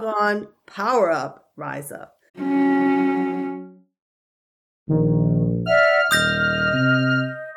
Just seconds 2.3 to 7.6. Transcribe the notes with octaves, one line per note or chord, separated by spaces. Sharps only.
F#3 C#4
A#1 D#3
D5 E5 F#5 F6
D#1 D#5 D#6 G6 A#6
C3